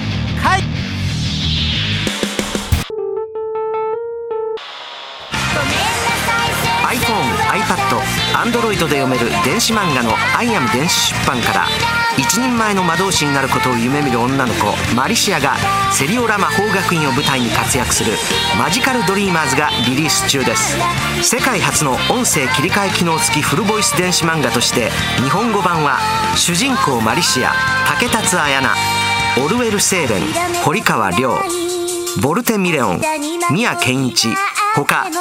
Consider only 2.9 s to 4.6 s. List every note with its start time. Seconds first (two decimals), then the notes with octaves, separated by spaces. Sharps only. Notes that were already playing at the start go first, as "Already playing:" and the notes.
Already playing: G#4 A4
2.98 G4
3.16 A4
3.35 A4
3.55 A4
3.74 A4
3.93 A#4
4.31 A4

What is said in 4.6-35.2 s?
iPhone、iPad、Android で読める電子漫画の「IAM電子出版」から 一人前の魔導士になることを夢見る女の子マリシアがセリオラ魔法学院を舞台に活躍する「マジカルドリーマーズ」がリリース中です。世界初の音声切り替え機能付きフルボイス電子漫画として日本語版は主人公マリシア竹達彩奈オルウェル・セーレン堀川亮ボルテ・ミレオン宮健一他